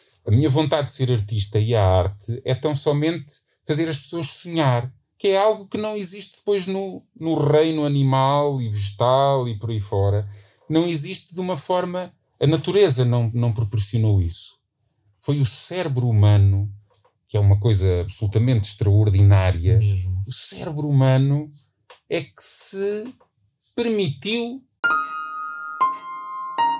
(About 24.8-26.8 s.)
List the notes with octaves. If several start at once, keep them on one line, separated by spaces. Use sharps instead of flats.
F6
D#6
C6
A#5